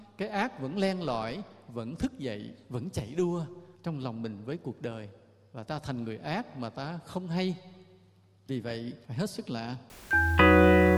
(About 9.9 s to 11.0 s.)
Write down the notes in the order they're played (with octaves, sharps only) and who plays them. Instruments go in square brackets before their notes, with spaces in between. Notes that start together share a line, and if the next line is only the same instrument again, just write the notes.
[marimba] E2 G6
[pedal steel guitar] F#3 B4 [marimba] D#4